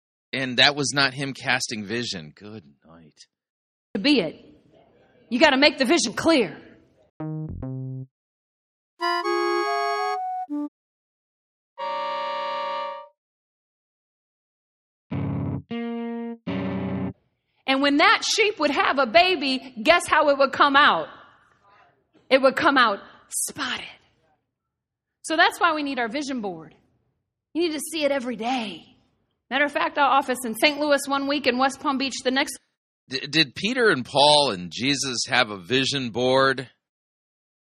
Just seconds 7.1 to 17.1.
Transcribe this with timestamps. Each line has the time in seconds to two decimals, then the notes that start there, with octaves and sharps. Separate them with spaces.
7.20 D#3
7.49 F1
7.63 C3
9.01 F4 B5
9.24 F4 G#4 C#6
9.66 F5
9.97 F#5
10.49 D4
11.80 C#5 D5 A#5
15.12 F2 G#2 C#3
15.71 A#3
16.48 B1 F#2 G3 C#4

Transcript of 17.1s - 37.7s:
And when that sheep would have a baby, guess how it would come out? It would come out spotted. So that's why we need our vision board. You need to see it every day. Matter of fact, our office in St. Louis one week and West Palm Beach the next D- did Peter and Paul and Jesus have a vision board?